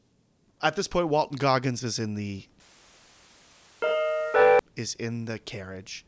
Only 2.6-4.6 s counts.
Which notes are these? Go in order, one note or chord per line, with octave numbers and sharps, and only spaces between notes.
A#4 D#5
A4 B4 D5 G5